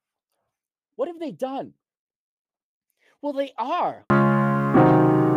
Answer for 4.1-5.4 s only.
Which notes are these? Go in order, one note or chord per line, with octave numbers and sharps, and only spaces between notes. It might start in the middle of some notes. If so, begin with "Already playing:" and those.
Already playing: C#3 G#3 C#4 F4
C3 D#3 F#3 C4 D#4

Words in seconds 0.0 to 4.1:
What have they done? Well, they are.